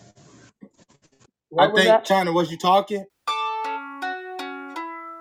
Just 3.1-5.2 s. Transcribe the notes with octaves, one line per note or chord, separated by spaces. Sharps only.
A4 D6
C#4
F#4
C#4
E4